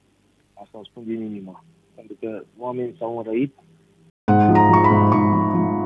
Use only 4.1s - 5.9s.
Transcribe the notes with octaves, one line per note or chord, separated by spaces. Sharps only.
G#2 F#5
F3
A#5
F3 C#6
B5
G#2
G#2 C#6
F3
F3